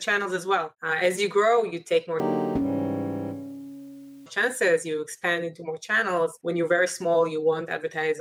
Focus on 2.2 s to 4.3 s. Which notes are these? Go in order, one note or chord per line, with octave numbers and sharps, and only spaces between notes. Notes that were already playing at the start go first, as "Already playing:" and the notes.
Already playing: D3 F#3 A#3 D#4 G4
G#2 E3 G3 C#4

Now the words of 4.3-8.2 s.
chances you expand into more channels. When you're very small you won't advertise